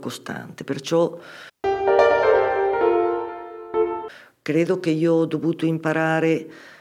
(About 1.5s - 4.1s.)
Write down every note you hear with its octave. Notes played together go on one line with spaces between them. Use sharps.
G4
A#4 D5
A#4 D5
A#4 D5
A4 C5
G4
A#4
F4 A4
F4 A4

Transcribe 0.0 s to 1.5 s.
costante. Perciò